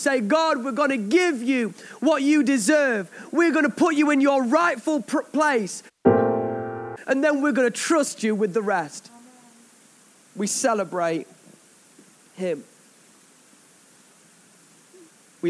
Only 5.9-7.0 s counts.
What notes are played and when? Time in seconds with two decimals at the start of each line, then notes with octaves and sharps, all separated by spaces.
6.05 A#2 A3 C4 G4 A#4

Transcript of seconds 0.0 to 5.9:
say, God, we're going to give you what you deserve? We're going to put you in your rightful pr- place,